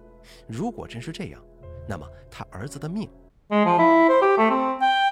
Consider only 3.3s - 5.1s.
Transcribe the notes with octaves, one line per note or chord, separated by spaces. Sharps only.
G#3
F3
E4
C5
G4
A3
C4
G5